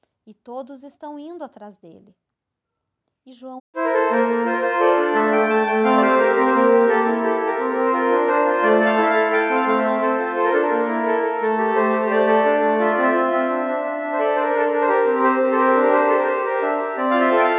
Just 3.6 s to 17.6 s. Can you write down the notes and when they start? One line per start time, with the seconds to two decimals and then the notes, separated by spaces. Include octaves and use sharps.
3.76 E4 C5
3.85 A#4
3.93 A4 C5
4.10 A#3 A#4
4.28 A#3
4.45 F4 C5
4.53 A#4
4.61 F4 C5
4.80 A4 D5
4.98 D4
5.15 A3 E5
5.32 A3 G5
5.50 A3 A5
5.67 A3 G5
5.84 C4 F5
5.97 D5
6.01 G4 C5
6.19 G4 A#4
6.36 C4 A#4
6.47 C5
6.54 A#3 A#4
6.72 G4
6.88 A#3 A4
7.06 E4
7.24 G4 A4
7.41 G4
7.47 A#4
7.59 C4
7.70 A#4
7.75 C4
7.85 C5
7.93 F4 A#4
8.11 D4
8.27 D4 C5
8.45 F4
8.63 A3 D5
8.81 A4 F5
8.98 E4 E5
9.10 A4 F5
9.32 A4 G5
9.49 C4
9.55 F5
9.67 A3 F5
9.78 E5
9.85 C4
10.02 A4 C5
10.19 F4
10.36 A4 C5
10.45 A#4
10.53 D4 A4
10.62 A#4
10.72 A#3
10.88 E4
11.06 A4
11.23 A4
11.41 A3 A4
11.58 G4
11.75 A3 C5
11.93 G4
12.11 A3 D5
12.28 A4
12.45 D4
12.62 A3
12.80 F4 E5
12.92 D5
12.98 C4
13.03 E5
13.14 F4
13.32 C4
13.50 D4
13.67 D4
13.84 D4
14.02 D4
14.12 C5
14.19 A4 D5
14.36 D4 C5
14.42 A#4
14.54 D4 A4
14.66 A#4
14.72 D4
14.82 C5
14.88 G4 A#4
15.06 C4
15.19 A#4
15.23 G4 C5
15.40 C4
15.52 A4
15.58 G4 A#4
15.75 D4
15.83 A#4
15.93 G4 C5
16.09 G4 A4
16.18 A#4
16.28 G4 C5
16.45 G4 A#4
16.62 D4 E5
16.80 G4
16.97 C4 D5
17.11 F4 F5
17.20 E5
17.32 A4
17.39 G5
17.44 F5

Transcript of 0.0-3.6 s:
E todos estão indo atrás dele. E João